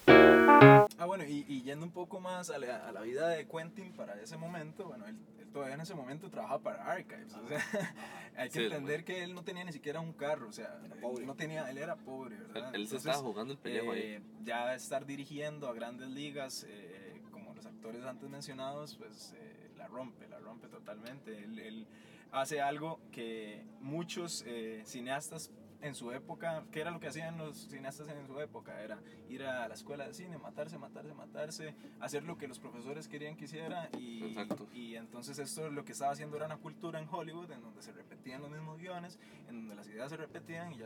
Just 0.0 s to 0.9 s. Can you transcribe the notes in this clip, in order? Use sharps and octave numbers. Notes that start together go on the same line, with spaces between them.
D#2 A#3 E4 F#4
D4
C#3 G#3 G#4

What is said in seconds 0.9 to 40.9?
Ah, bueno, y, y yendo un poco más a la, a la vida de Quentin para ese momento, bueno, él, él todavía en ese momento trabajaba para Archives, o sea, hay que Sí, entender que él no tenía ni siquiera un carro, o sea, Era él pobre. no tenía, él era pobre, Él, ¿verdad? él se Entonces, estaba jugando el pellejo ahí. eh, ya estar dirigiendo a grandes ligas, eh, como los actores antes mencionados, pues eh, la rompe, la rompe totalmente. Él, él hace algo que muchos eh, cineastas en su época, ¿qué era lo que hacían los cineastas en su época? Era ir a la escuela de cine, matarse, matarse, matarse, hacer lo que los profesores querían que hiciera y entonces esto lo que estaba haciendo era una cultura en Hollywood en donde se repetían los mismos guiones, en donde las ideas se repetían y ya